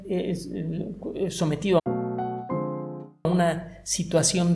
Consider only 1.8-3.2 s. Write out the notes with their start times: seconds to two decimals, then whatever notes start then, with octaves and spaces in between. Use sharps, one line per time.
1.86 B2 F#3 A3 F5
2.18 F#5
2.49 D3 F3 G#3 C4 C6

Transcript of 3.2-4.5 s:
a una situación